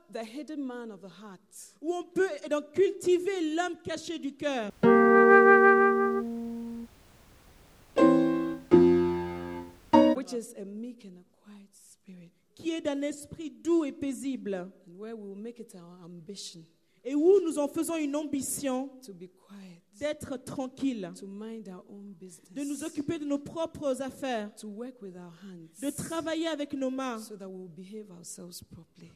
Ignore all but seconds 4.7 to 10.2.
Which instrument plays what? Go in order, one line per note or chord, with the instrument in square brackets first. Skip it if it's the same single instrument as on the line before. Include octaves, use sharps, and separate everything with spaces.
[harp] A#3 [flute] G4
[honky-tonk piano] E3 C4 C5 C#5
F2 F3
B3 D#4 C#5 A#5